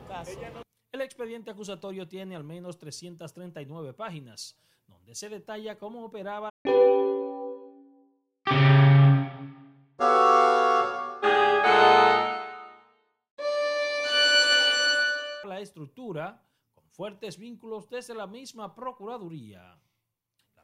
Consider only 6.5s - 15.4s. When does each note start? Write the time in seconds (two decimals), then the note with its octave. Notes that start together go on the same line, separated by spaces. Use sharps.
6.65 C#4 G4 B4
8.47 C#3 G4
10.00 B3 F#4 G4 A4 C#5 F5
11.22 A2 D3 G4 G#4
11.63 A#2 G#3 D#4 A4 F#5
13.40 D5
14.08 F#6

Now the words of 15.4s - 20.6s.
la estructura, con fuertes vínculos desde la misma Procuraduría. La